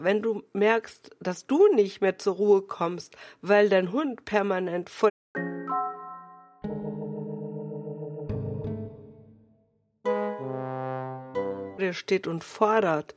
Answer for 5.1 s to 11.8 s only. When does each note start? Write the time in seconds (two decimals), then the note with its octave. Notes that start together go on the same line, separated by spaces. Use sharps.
5.35 F3 C#4 G#4 G6 A#6
5.68 F#5 C6 E6
6.64 D3 D#3 G#3
8.29 G#2 C3
8.64 G#2 A3
10.05 G#3 B4
10.40 C3
11.35 G2 B4